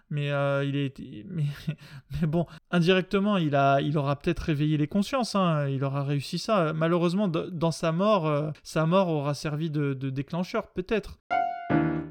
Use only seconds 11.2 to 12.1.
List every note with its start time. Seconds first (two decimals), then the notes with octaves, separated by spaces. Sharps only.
11.31 F5 F#5
11.70 D#2 E3 D4